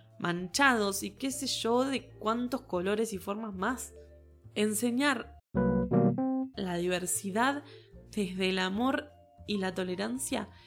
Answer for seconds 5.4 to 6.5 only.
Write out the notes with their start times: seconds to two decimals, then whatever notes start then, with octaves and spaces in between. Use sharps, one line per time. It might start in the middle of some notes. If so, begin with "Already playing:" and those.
5.54 C2 F#3 A#3 B4
5.91 B2 D#3 F#3 G3 A#3
6.18 C4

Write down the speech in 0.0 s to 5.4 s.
manchados y qué sé yo de cuántos colores y formas más. Enseñar